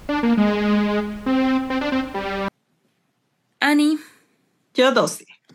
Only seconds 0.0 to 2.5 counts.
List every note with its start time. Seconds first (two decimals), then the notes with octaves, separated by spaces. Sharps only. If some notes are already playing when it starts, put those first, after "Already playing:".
0.09 D4
0.23 A#3
0.38 G#3
1.26 C4
1.70 C4
1.81 D4
1.92 C4
2.14 G3